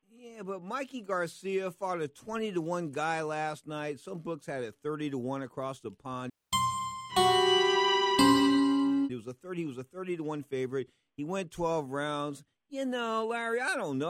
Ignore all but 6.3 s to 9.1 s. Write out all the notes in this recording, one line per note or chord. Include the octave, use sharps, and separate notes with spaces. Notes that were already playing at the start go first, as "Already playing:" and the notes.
C6
F#4 G4 B5
C#4 C5